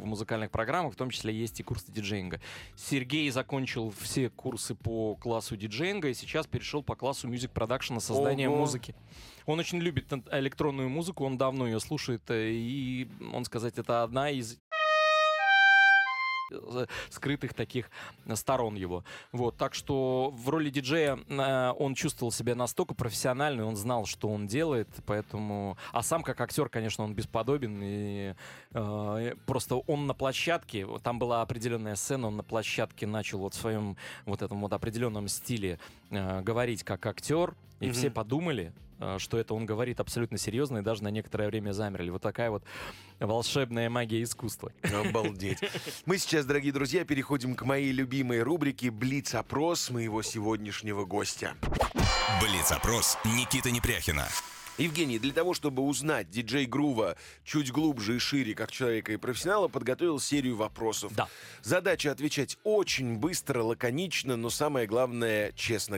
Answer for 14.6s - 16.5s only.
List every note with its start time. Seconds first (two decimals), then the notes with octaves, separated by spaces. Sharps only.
14.74 D#5
15.41 G5
16.07 C6